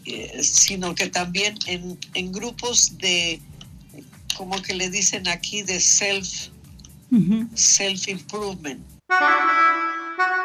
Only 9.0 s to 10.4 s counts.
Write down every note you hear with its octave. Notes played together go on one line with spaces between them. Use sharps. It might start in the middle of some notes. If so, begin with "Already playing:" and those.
F#4
D4
E4
E4
F#4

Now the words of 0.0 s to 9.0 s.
sino que también en, en, grupos de, como que le dicen aquí, de self, self improvement.